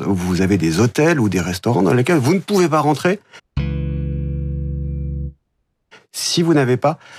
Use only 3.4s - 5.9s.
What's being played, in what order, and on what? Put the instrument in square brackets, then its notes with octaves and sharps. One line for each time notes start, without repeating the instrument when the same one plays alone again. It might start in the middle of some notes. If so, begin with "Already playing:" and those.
[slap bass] C#2 E3